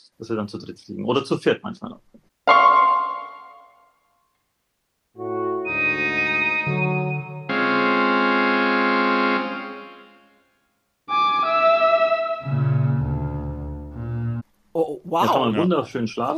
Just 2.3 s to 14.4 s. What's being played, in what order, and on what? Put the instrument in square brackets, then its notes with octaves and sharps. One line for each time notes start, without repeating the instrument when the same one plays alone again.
[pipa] F5 C6 C#6
[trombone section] A2 F#4
[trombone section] D2 G#2 [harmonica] D#4 [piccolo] D#7
[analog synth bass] D3 [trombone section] F#3
[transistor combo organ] G#3 C4 C#4 F4
[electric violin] G#5 D6
E5 E6
[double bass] A#2 C#3
D2
A#2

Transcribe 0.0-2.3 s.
dass wir dann zu dritt fliegen. Oder zu viert manchmal noch.